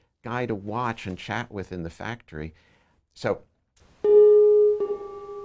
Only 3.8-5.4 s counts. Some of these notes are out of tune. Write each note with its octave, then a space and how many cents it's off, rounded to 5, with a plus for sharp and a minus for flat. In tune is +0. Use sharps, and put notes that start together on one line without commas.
G#4 +15
G#4 -45